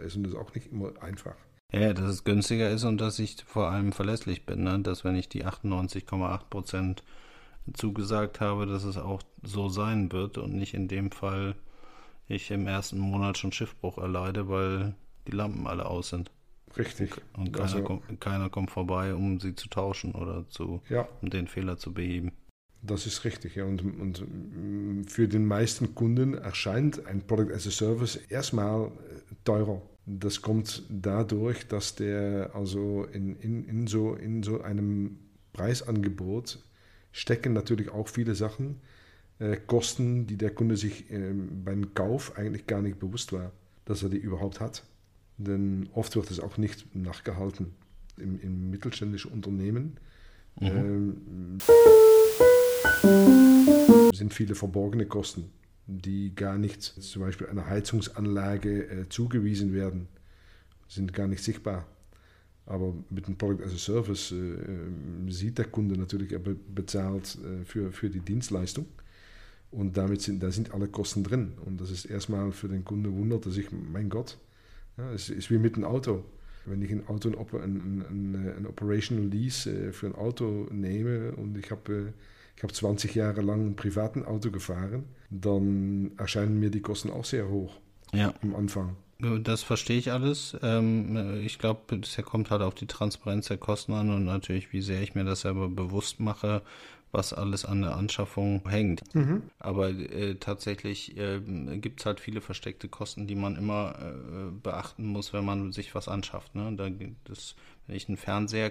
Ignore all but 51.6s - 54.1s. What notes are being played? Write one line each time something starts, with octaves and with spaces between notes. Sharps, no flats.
A#4
A4
B4
F#6
G3
C4
D4
A#3